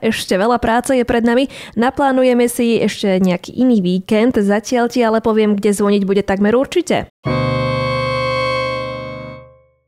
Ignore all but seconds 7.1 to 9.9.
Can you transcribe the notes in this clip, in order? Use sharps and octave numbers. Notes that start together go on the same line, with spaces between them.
D2 B2 C5 C#6